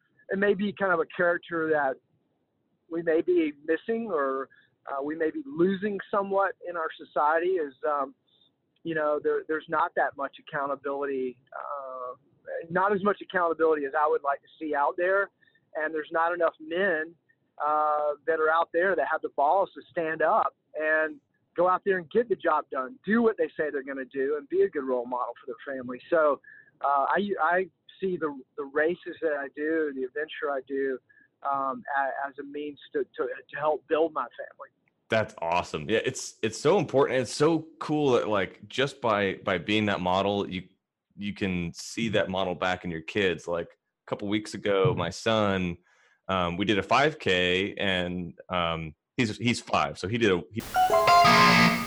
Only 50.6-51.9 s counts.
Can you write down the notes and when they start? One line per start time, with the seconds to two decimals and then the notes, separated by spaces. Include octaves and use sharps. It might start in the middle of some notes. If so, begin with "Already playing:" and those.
50.74 F#5 F6
50.90 G#4 E5 C6
51.08 F5
51.25 F3 A#3